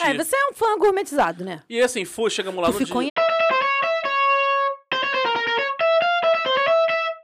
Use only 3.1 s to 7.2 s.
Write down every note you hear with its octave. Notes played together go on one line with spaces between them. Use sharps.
E5
E5
E5
C5
C#5
E5
C#5
C5
C#5
C5
A#4
A#4
A#4
C#5
E5
F5
E5
E5
C5
C#5
E5
E5